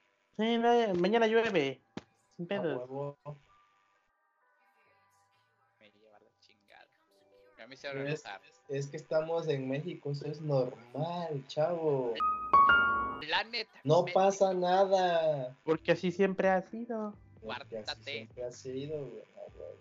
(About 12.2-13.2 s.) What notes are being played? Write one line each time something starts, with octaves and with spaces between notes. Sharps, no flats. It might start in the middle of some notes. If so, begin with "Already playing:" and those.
Already playing: D#6
C#6
F6